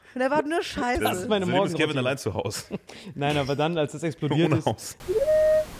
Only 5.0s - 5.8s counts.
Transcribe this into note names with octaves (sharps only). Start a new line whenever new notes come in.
F#4
A4
C#5
D#5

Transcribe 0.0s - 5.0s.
Und er war nur Scheiße. Das ist meine ist Kevin allein zu Hause. Nein, aber dann, als das explodiert ist, Haus.